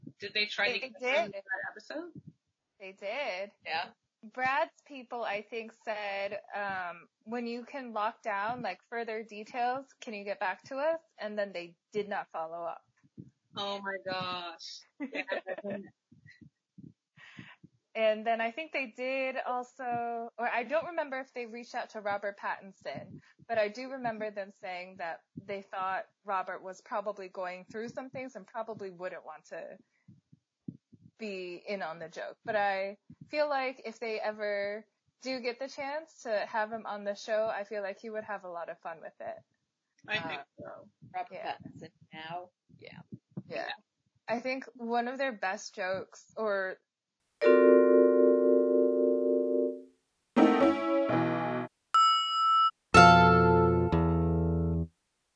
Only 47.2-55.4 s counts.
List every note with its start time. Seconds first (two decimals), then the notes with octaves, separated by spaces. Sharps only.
47.42 C4 F4 F#4 A4 A#4 D5
50.36 A3 A#3 C4 D#4 E4 F#5
50.60 C#4 E4
51.09 B1 B2 E3
51.94 E6
52.94 F2 B2 F3 A4 F5
53.92 E2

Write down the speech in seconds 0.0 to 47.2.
Did they try They to get them in did. that episode? They did. Yeah. Brad's people, I think, said, um, when you can lock down like further details, can you get back to us? And then they did not follow up. Oh my gosh. And then I think they did also, or I don't remember if they reached out to Robert Pattinson, but I do remember them saying that they thought Robert was probably going through some things and probably wouldn't want to be in on the joke. But I feel like if they ever do get the chance to have him on the show, I feel like he would have a lot of fun with it. I Uh, think so. Robert Yeah. Pattinson now. Yeah. Yeah. I think one of their best jokes or